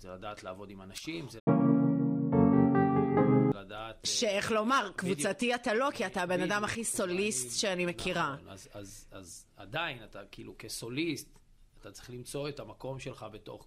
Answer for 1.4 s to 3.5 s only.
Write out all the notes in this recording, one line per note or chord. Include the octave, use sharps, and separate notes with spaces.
C#3 E3 G3 A#3 C#4 A#4
F2 C#3 F#3 A#3 C#4 A4
G4
G4
G#4
C3 D#3 G#3 C4 D#4 G#4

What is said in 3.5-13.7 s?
לדעת... אה, שאיך לומר. קבוצתי אתה לא, כי אתה הבן אדם. הכי סוליסט אני- שאני מכירה. נכון, אז עדיין, אתה כאילו כסוליסט, אתה צריך למצוא את המקום שלך בתוך